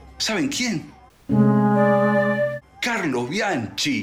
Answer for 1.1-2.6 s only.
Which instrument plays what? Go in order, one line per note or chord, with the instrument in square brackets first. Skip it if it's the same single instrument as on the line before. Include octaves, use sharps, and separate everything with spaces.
[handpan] C3 A3 C#4 [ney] G#3
[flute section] D5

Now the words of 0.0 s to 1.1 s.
¿Saben quién?